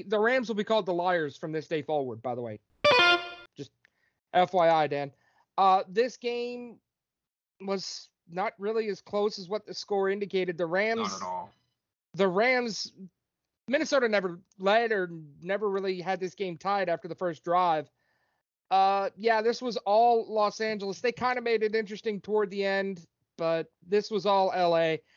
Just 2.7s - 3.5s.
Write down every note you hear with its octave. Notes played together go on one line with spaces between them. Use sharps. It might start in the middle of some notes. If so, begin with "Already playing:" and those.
D5
B4
F4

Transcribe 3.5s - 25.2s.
Just FYI, Dan. Uh, this game was not really as close as what the score indicated. The Rams Not at all. the Rams, Minnesota never led or never really had this game tied after the first drive. Uh, yeah, this was all Los Angeles. They kind of made it interesting toward the end, but this was all LA.